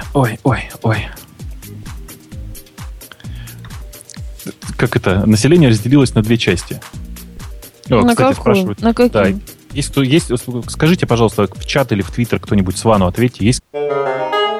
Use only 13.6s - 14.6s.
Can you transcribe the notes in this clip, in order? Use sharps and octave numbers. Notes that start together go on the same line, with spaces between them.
D3
C#3
C3
D#4
G#4
A3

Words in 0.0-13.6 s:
ой, ой, ой. Как это? Население разделилось на две части. О, на кстати, какую? спрашивают. На какие? Да, есть кто есть, скажите, пожалуйста, в чат или в твиттер кто-нибудь с вану ответьте, есть